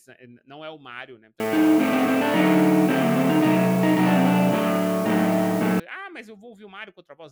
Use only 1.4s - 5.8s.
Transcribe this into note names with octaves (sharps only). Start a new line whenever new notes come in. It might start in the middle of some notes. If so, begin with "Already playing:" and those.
Already playing: A2 A3
D#4
A2 A3 C4
C4
C4
D4
D3 F#3 A3 D#4
D3 F#3 A3 C4
A#3
C4
D#4
C3 F#3 A3 D#4
D#4
C3 F#3 A3 D#4
D4
C4
D4
A2 F#3 A3
A2 F#3 A3 D#4
A#2 F#3 A3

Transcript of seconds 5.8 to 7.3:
Ah, mas eu vou ouvir o Mario com outra voz.